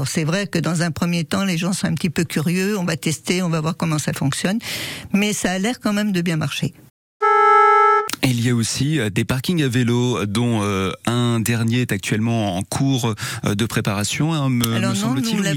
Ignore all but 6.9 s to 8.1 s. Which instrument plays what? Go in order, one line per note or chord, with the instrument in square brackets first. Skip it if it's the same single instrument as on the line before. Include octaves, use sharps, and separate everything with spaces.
[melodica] G#4 A4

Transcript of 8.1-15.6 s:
Il y a aussi des parkings à vélo, dont un dernier est actuellement en cours de préparation, hein, me, me semble-t-il.